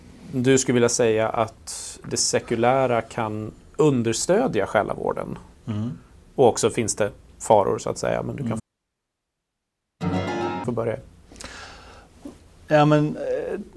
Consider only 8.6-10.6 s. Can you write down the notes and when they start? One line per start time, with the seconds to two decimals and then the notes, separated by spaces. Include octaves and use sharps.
10.01 F#2 D3 D#3 F3
10.13 F4 B4 C#5 E5
10.27 F4 D5 G#5
10.41 C4 D#4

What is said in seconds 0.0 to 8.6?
du skulle vilja säga att det sekulära kan understödja själavården? Mm. Och också finns det faror så att säga, men du kan mm.